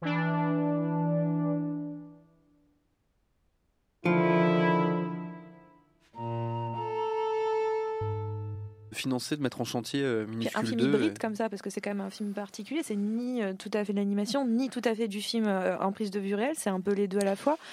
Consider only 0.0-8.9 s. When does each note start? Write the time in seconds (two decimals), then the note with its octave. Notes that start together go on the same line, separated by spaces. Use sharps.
0.02 E3 D4
4.05 D3 D#3 F3 E4
6.16 A#2 A#5
6.78 A4
8.01 G#2